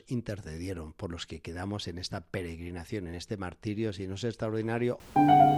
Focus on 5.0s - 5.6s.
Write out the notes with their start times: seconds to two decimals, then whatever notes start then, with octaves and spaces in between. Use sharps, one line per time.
5.16 D3 G5
5.28 F#5
5.39 F5